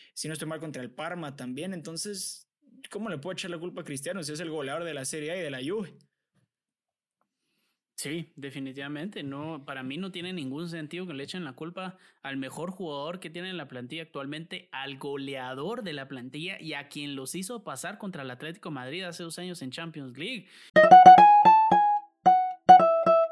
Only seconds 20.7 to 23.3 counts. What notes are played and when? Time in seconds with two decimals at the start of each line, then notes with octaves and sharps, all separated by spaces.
20.76 D#5
20.83 E5
20.91 F#5
21.06 F#5
21.18 G#5
21.45 A5
21.71 G#5
22.26 F#5
22.69 F#5
22.79 E5
23.06 E5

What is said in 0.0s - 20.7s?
si no estoy mal, contra el Parma también. Entonces, ¿cómo le puedo echar la culpa a Cristiano si es el goleador de la Serie A y de la Juve? Sí, definitivamente. No, para mí no tiene ningún sentido que le echen la culpa al mejor jugador que tiene en la plantilla actualmente, al goleador de la plantilla y a quien los hizo pasar contra el Atlético Madrid hace dos años en Champions League.